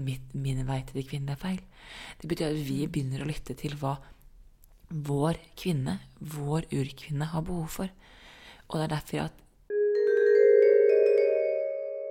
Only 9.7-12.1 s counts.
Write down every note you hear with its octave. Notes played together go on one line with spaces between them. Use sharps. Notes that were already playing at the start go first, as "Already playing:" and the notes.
Already playing: G#4
A#4
G4
G#4
A#4
C5
C#5
D#5
D#5
C#5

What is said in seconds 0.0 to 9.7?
mitt, min vei til det kvinnelige er feil. Det betyr at vi begynner å lytte til hva vår kvinne, vår urkvinne, har behov for. Og det er derfor at